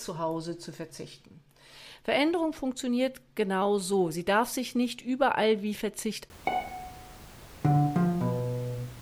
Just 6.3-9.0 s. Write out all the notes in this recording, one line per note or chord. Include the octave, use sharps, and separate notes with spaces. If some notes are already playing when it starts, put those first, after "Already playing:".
F#5
D3
F3
B2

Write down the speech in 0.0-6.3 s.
zu Hause zu verzichten. Veränderung funktioniert genau so. Sie darf sich nicht überall wie Verzicht